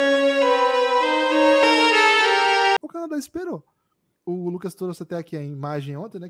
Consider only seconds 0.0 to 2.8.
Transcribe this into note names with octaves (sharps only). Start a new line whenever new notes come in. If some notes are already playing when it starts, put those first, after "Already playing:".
Already playing: C#4 C#5
C4 B4
B4
D#4 C5
D#4 C#5
A4 A#4
G#4 A4
G4 A#4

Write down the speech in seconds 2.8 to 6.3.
O Canadá esperou. O Lucas trouxe até aqui a imagem ontem, né?